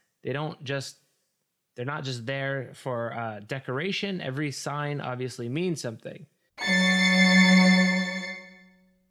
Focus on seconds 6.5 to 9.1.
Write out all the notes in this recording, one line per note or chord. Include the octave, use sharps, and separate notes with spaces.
F#3 A6 C7 C#7